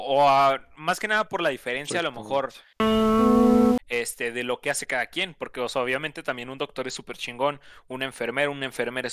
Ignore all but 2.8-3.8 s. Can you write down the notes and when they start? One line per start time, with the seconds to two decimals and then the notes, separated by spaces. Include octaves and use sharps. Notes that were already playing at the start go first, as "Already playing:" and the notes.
Already playing: A3
3.19 B3